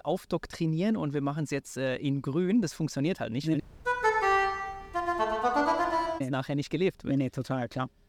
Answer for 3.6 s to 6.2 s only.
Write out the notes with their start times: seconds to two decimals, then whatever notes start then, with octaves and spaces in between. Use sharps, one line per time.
3.86 B4
4.04 A4
4.22 G4
4.94 F4
5.07 F4
5.19 A3
5.31 A3
5.43 B3
5.55 D4
5.67 E4
5.79 F4
5.91 E4